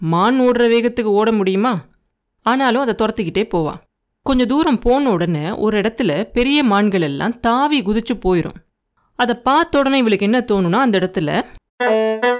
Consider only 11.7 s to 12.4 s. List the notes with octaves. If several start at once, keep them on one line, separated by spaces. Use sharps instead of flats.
B3
A3
B3